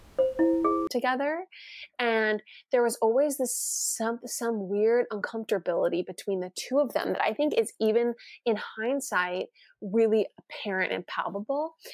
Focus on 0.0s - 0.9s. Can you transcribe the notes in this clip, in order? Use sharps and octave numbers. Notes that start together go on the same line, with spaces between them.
C5
E4
G#4